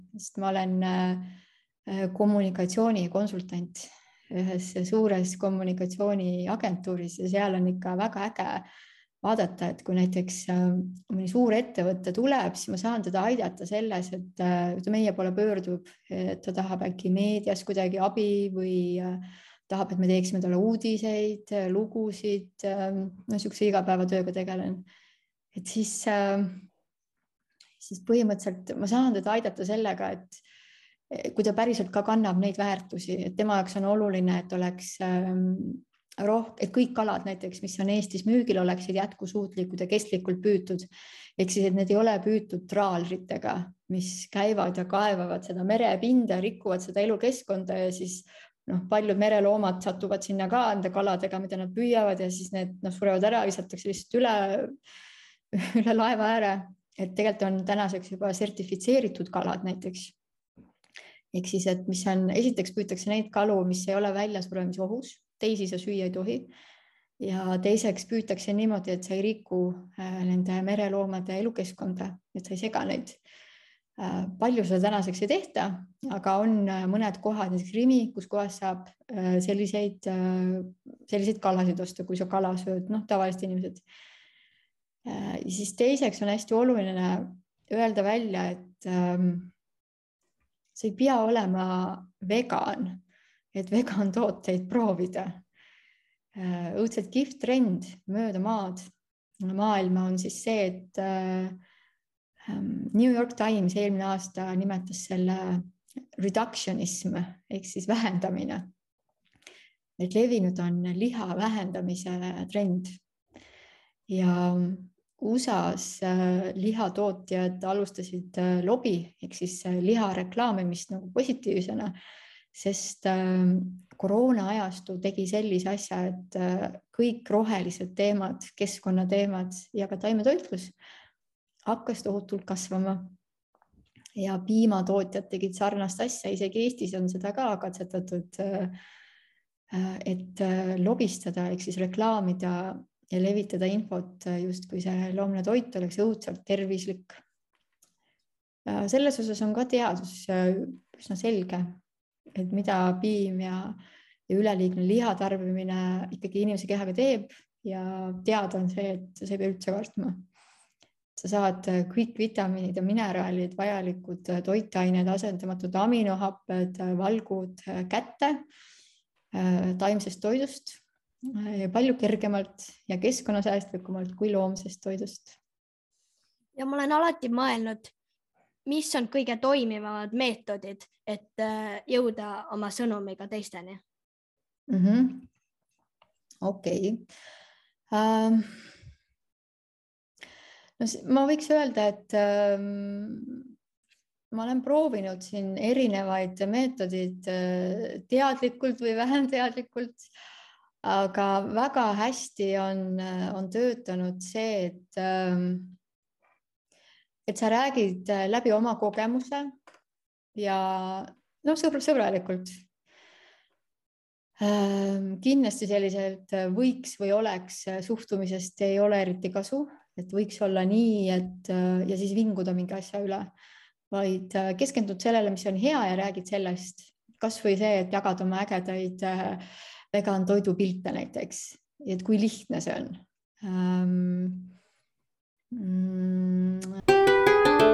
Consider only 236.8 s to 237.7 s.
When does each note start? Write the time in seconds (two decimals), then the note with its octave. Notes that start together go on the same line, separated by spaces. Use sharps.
236.88 G4
237.07 B4
237.27 G#4
237.45 D4
237.59 A3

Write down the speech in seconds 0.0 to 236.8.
sest ma olen äh, kommunikatsioonikonsultant ühes suures kommunikatsiooniagentuuris ja seal on ikka väga äge vaadata, et kui näiteks äh, mõni suur ettevõte tuleb, siis ma saan teda aidata selles, et äh, ta meie poole pöördub, et ta tahab äkki meedias kuidagi abi või tahab, et me teeksime talle uudiseid, lugusid, no niisuguse igapäevatööga tegelen. et siis, siis põhimõtteliselt ma saan teda aidata sellega, et kui ta päriselt ka kannab neid väärtusi, et tema jaoks on oluline, et oleks roh-, et kõik kalad näiteks, mis on Eestis müügil, oleksid jätkusuutlikud ja kestlikult püütud. ehk siis, et need ei ole püütud traalritega, mis käivad ja kaevavad seda merepinda, rikuvad seda elukeskkonda ja siis noh, paljud mereloomad satuvad sinna ka nende kaladega, mida nad püüavad ja siis need noh, surevad ära, visatakse lihtsalt üle, üle laeva ääre. et tegelikult on tänaseks juba sertifitseeritud kalad näiteks ehk siis, et mis on, esiteks püütakse neid kalu, mis ei ole väljasuremisohus teisi sa süüa ei tohi. ja teiseks püütakse niimoodi, et sa ei riku äh, nende mereloomade elukeskkonda, et sa ei sega neid. Äh, palju seda tänaseks ei tehta, aga on äh, mõned kohad, näiteks Rimi, kus kohas saab selliseid, selliseid kalasid osta, kui sa kala sööd, noh, tavalised inimesed. siis teiseks on hästi oluline öelda välja, et ähm, sa ei pea olema vegan et vegan tooteid proovida. Äh, õudselt kihvt trend mööda maad, maailma on siis see, et äh, New York Times eelmine aasta nimetas selle reductionism ehk siis vähendamine. et levinud on liha vähendamise trend ja USA-s äh, lihatootjad alustasid lobi ehk siis liha reklaamimist nagu positiivsena sest ähm, koroona ajastu tegi sellise asja, et äh, kõik rohelised teemad, keskkonnateemad ja ka taimetoitlus hakkas tohutult kasvama. ja piimatootjad tegid sarnast asja, isegi Eestis on seda ka katsetatud. Äh, äh, et lobistada ehk siis reklaamida ja levitada infot, justkui see loomne toit oleks õudselt tervislik. selles osas on ka teadus üsna selge et mida piim ja, ja üleliigne liha tarbimine ikkagi inimese kehaga teeb ja teada on see, et sa ei pea üldse kartma. Sa saad kõik vitamiinid ja mineraalid, vajalikud toitained, asendamatud aminohapped, valgud kätte äh, taimsest toidust äh, palju kergemalt ja keskkonnasäästlikumalt kui loomsest toidust. ja ma olen alati mõelnud, mis on kõige toimivamad meetodid, et äh, jõuda oma sõnumiga teisteni mm -hmm.? okei okay. um,. No ma võiks öelda, et um, ma olen proovinud siin erinevaid meetodeid äh, teadlikult või vähem teadlikult, aga väga hästi on, on töötanud see, et um, et sa räägid äh, läbi oma kogemuse ja noh, sõbra, sõbralikult. Ähm, kindlasti selliselt äh, võiks või oleks äh, suhtumisest ei ole eriti kasu, et võiks olla nii, et ja siis vinguda mingi asja üle, vaid keskendud sellele, mis on hea ja räägid sellest, kasvõi see, et jagad oma ägedaid vegan toidupilte näiteks, et kui lihtne see on. Ähm, Mm,